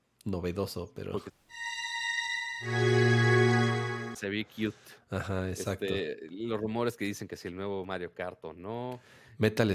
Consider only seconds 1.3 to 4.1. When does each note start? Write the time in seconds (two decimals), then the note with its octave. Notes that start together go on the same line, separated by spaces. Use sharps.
1.47 A#5 A#6 B6
2.58 A#2 F#4 G#4 C#6 G#6 B6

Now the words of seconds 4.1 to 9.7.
se ve cute. Ajá, exacto. Este, los rumores que dicen que si el nuevo Mario Kart o no. Metal